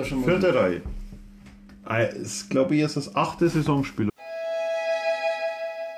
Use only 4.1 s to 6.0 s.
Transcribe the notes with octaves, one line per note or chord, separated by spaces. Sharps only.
E5 G#5